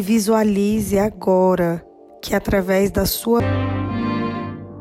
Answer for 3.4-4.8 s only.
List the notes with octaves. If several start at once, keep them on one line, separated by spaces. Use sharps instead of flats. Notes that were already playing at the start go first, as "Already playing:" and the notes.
Already playing: G1 G2 G3 C4
G#1 G2 G3 A#3 F4
G1